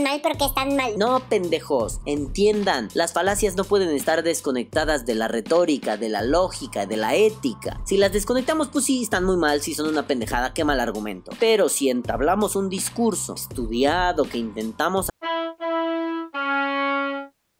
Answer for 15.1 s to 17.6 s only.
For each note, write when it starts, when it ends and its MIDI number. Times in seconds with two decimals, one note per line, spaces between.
15.23 15.46 64
15.60 16.21 64
16.34 17.21 61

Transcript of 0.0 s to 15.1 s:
mal porque están mal. no, pendejos, entiendan, las falacias no pueden estar desconectadas de la retórica, de la lógica, de la ética. Si las desconectamos, pues sí, están muy mal, si son una pendejada, qué mal argumento. Pero si entablamos un discurso estudiado que intentamos